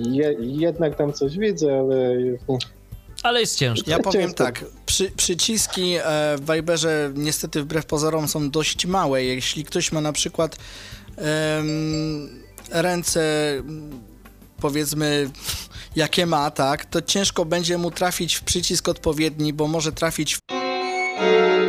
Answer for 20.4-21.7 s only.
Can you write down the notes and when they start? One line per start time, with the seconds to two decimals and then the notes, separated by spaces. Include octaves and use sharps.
20.50 C4 F#4
20.83 C#7
21.18 F#3 D#4 G#4 A4 F5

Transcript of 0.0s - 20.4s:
je, jednak tam coś widzę, ale Ale jest ciężko. Ja powiem Ciężko. tak, przy, przyciski e, w Viberze niestety wbrew pozorom są dość małe. Jeśli ktoś ma na przykład em, ręce powiedzmy jakie ma, tak, to ciężko będzie mu trafić w przycisk odpowiedni, bo może trafić w